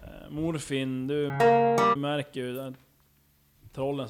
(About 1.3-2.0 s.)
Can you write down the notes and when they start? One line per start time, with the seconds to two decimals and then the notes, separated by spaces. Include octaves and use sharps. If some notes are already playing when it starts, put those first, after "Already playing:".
Already playing: C#3
1.40 A#3
1.78 G3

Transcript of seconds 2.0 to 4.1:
märker ju att trollen